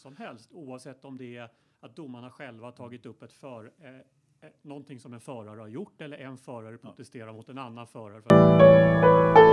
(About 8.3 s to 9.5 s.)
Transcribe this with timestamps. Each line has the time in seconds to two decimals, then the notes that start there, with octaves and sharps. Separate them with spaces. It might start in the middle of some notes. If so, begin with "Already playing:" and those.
Already playing: A2 E3 G3 D5
8.59 C#5
9.03 B4
9.35 A4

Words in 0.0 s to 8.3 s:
som helst. Oavsett om det är att domarna själva har tagit upp ett för, eh, eh, någonting som en förare har gjort eller en förare protesterar mot en annan förare för